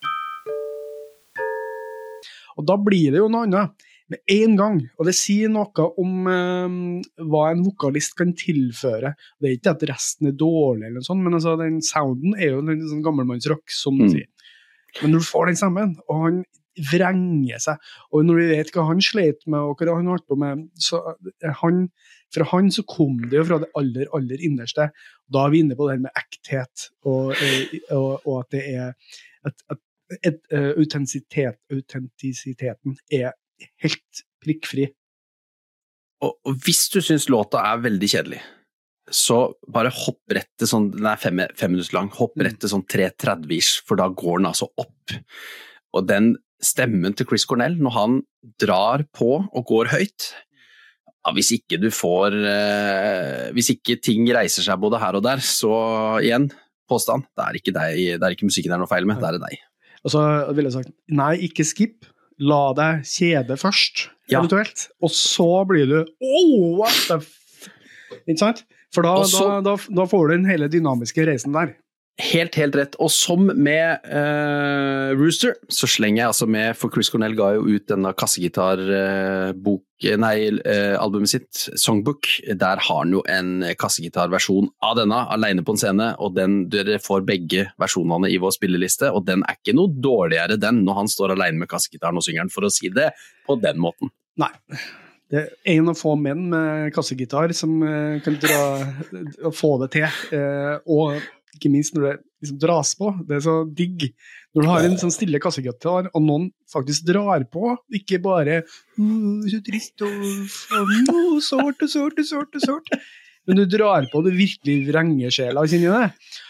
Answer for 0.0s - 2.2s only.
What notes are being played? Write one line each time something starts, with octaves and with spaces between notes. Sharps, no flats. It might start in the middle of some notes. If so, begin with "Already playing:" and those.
D#6 E6 G6 D7 G7
A4 D5
A4 C5 A#5 G#6 A6